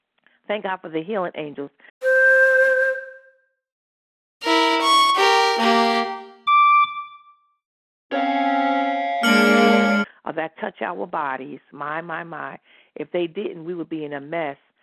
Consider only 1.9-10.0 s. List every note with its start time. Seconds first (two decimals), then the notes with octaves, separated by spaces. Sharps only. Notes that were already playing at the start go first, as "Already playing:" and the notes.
2.03 C5
4.43 E4 A#4
4.81 C#6
5.16 G4 A#4
5.59 A#3 G4
6.47 D6
8.13 C4 C#4 C#5 F5
9.23 G#3 A#3 D4 F6 C#7 F#7